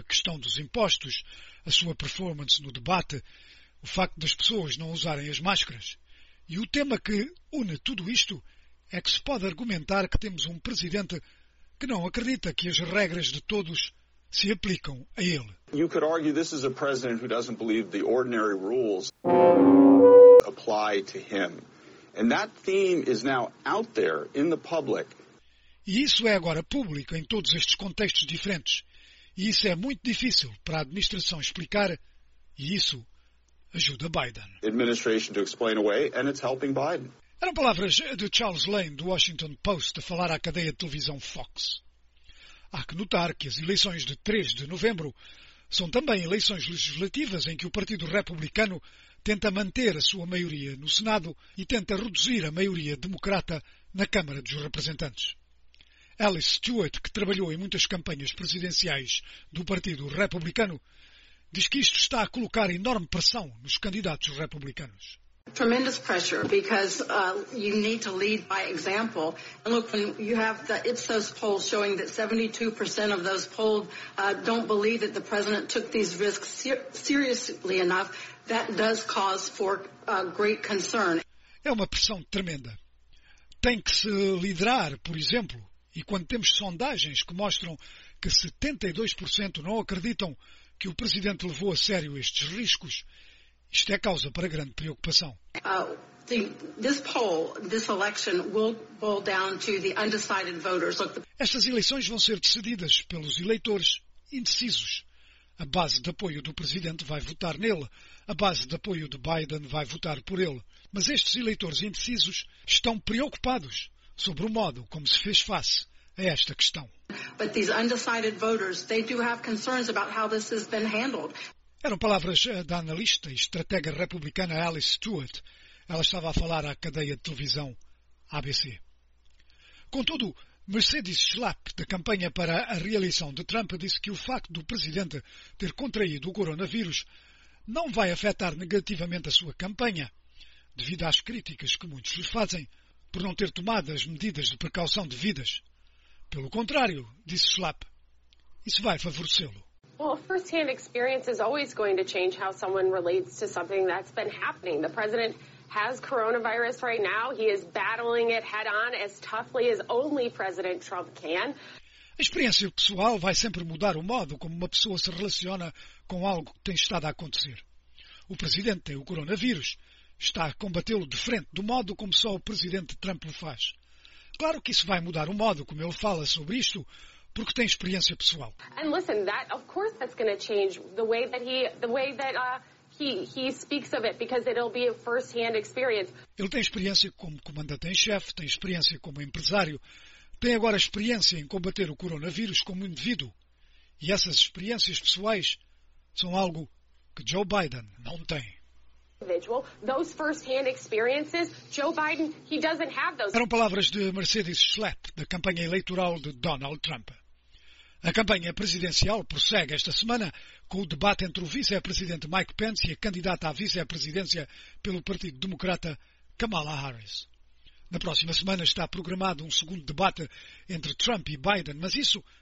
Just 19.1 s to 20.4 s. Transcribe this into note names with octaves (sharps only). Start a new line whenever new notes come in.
G#2 B2 F3 C4
G2 C#4
B4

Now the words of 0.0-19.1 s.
questão dos impostos, a sua performance no debate, o facto das pessoas não usarem as máscaras. E o tema que une tudo isto é que se pode argumentar que temos um presidente que não acredita que as regras de todos se aplicam a ele. You could argue this is a president who doesn't believe the ordinary rules